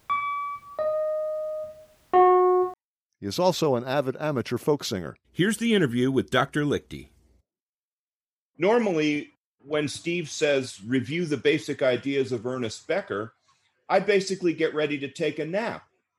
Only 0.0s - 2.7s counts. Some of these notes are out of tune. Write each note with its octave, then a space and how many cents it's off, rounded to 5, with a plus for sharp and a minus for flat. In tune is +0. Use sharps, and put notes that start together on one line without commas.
D6 -40
D#5 -10
F#4 -25